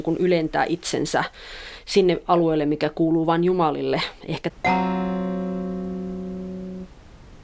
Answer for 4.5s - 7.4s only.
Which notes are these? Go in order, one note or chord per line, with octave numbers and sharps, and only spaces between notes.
F#3 C4 F4 F#5 A5 A#5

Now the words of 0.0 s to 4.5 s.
kuin ylentää itsensä sinne alueelle, mikä kuuluu vain Jumalille. Ehkä